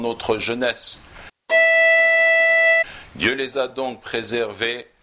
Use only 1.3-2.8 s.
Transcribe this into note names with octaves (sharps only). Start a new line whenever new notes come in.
E5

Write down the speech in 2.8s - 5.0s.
Dieu les a donc préservés